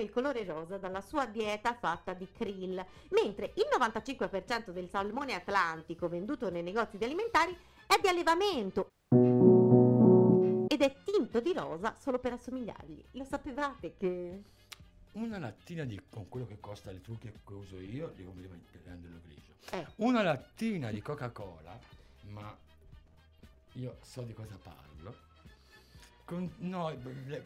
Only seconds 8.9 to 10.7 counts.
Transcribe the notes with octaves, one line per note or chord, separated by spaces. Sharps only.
B2
F#3 A3
B2
F#3 A3
F#3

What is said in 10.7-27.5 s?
ed è tinto di rosa solo per assomigliargli. Lo sapevate che... Una lattina di, con quello che costa il trucco che uso io, li conveniva prenderlo grigio. Eh, Una lattina di Coca-Cola, ma io so di cosa parlo. Con- no, lei,